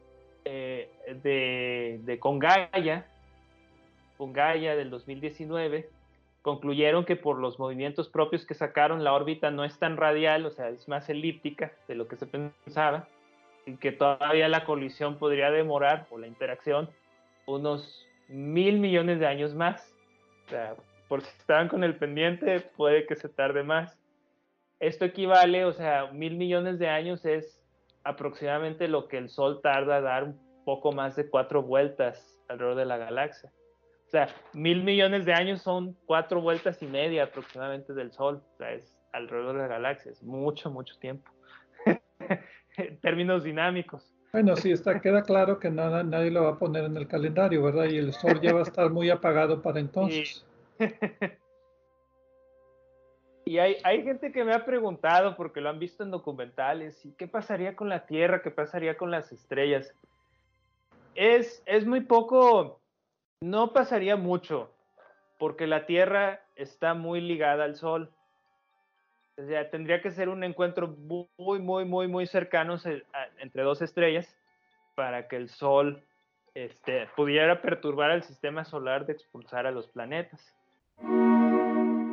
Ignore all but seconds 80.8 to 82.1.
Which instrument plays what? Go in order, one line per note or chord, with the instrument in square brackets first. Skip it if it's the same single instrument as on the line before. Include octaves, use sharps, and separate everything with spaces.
[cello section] A#3 D#4 F#4